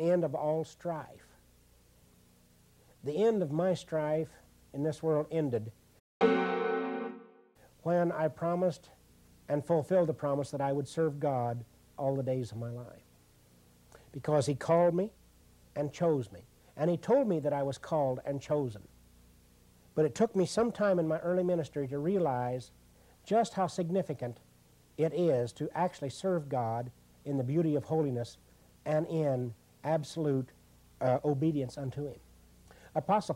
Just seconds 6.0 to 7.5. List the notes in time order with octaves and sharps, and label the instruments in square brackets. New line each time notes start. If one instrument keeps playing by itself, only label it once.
[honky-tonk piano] F#3 A3 A#3 C4 F#4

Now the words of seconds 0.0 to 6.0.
end of all strife. The end of my strife in this world ended